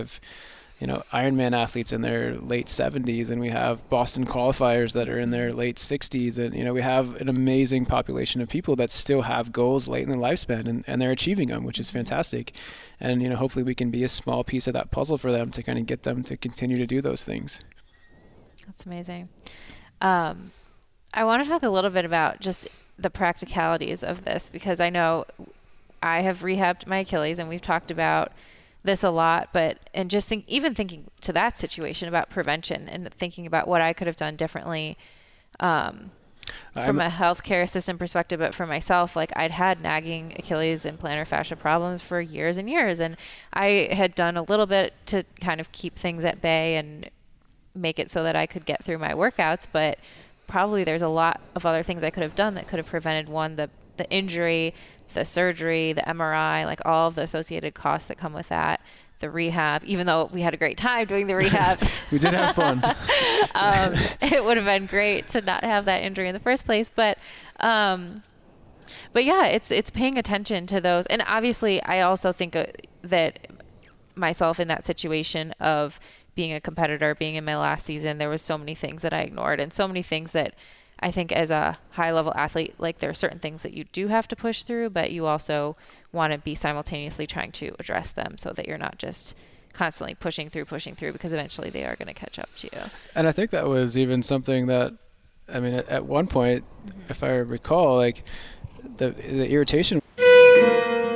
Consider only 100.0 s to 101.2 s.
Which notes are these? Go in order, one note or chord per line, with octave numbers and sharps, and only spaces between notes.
B4
A#3